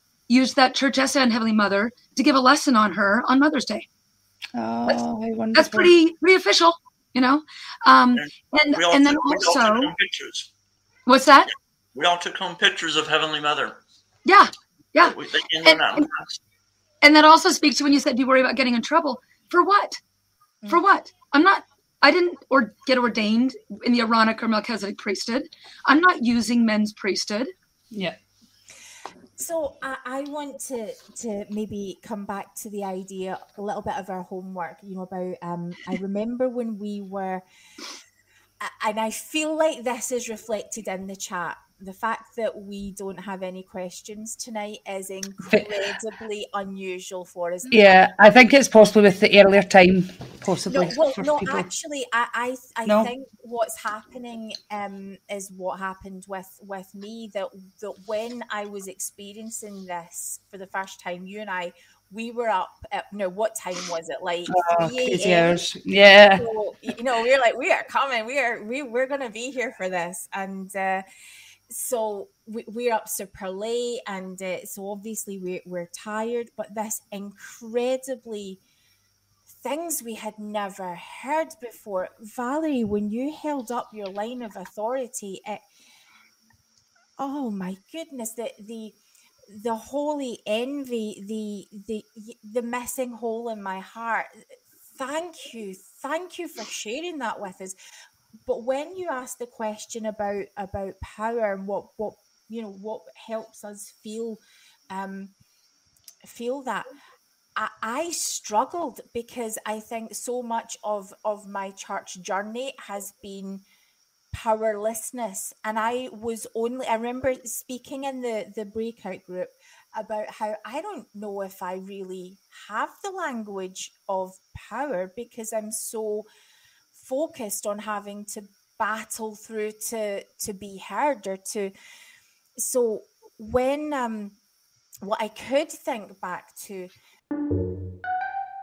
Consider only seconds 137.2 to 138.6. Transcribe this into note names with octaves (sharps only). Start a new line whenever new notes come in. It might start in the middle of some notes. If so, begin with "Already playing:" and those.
D4
F#2
F#5
G5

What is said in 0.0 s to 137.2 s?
used that church essay on Heavenly Mother to give a lesson on her on Mother's Day. Oh, that's, that's pretty pretty official, you know. Um, and and, and then also, what's that? We all took home pictures of Heavenly Mother. Yeah, yeah. And, and, and, that also speaks to when you said "Do you worry about getting in trouble. For what? For what? I'm not. I didn't or get ordained in the Aaronic or Melchizedek priesthood. I'm not using men's priesthood. Yeah. So I, I want to to maybe come back to the idea a little bit of our homework. You know about um, I remember when we were, and I feel like this is reflected in the chat the fact that we don't have any questions tonight is incredibly unusual for us. Yeah, I think it's possibly with the earlier time, possibly. No, well, no people. actually, I I, I no? think what's happening um, is what happened with with me that that when I was experiencing this for the first time, you and I we were up at no what time was it like oh, years yeah so, you know we are like we are coming we are we, we're gonna be here for this and uh so we, we're up super late and uh, so obviously we're, we're tired but this incredibly things we had never heard before. Valerie when you held up your line of authority it, oh my goodness the the the holy envy the the the missing hole in my heart. Thank you. Thank you for sharing that with us but when you ask the question about about power and what what you know what helps us feel um feel that I, struggled because I think so much of of my church journey has been powerlessness. And I was only I remember speaking in the the breakout group about how I don't know if I really have the language of power because I'm so focused on having to battle through to to be heard or to so when um what I could think back to